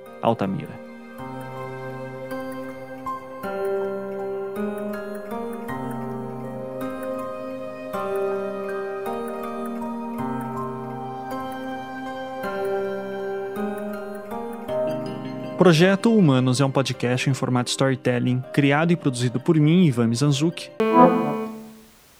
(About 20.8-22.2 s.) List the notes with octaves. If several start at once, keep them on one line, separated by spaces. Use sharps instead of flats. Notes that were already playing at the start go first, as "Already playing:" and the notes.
Already playing: A3
F3 B3 E4
D3